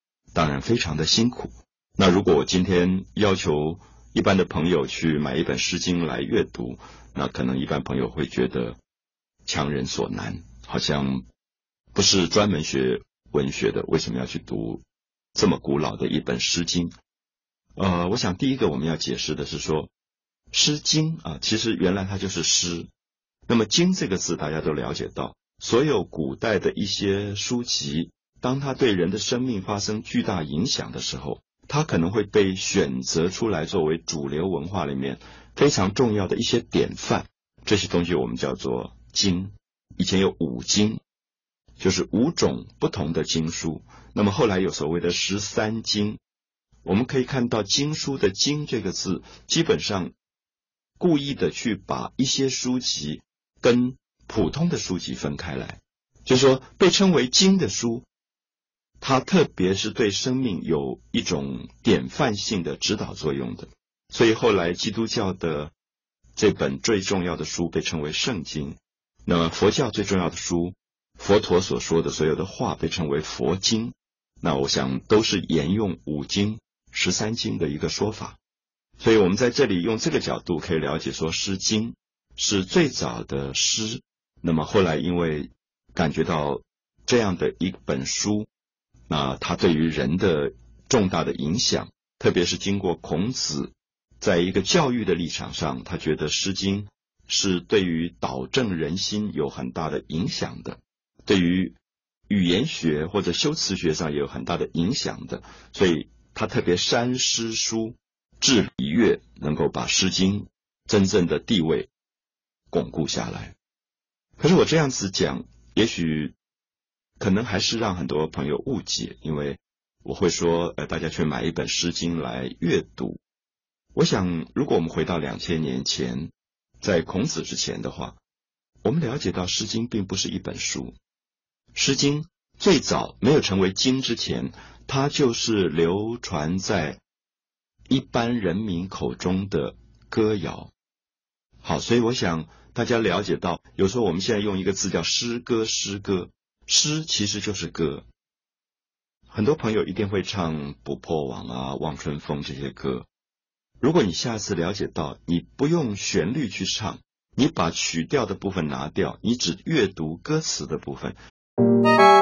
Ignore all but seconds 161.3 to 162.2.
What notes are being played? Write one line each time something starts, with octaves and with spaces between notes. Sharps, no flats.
A#2 G3 A#3
D#5 A#5
G3 E5 G#5 C#6